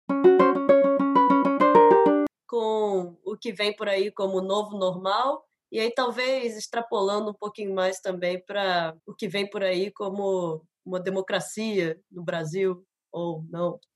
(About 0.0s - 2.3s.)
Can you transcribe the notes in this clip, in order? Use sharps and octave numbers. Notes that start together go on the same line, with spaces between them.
C#4
F#4
C#4 C5
C#4
C#4 C#5
C#4
C#4
B4
C#4
C#4
D4 C5
A#4
G4
D4